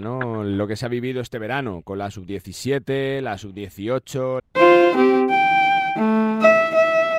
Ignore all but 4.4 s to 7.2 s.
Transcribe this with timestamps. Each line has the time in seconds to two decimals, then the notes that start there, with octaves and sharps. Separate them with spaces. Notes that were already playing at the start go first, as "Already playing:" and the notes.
4.56 F4 C5
4.96 C4 G4
5.30 G5
5.96 A3
6.41 E5
6.75 E5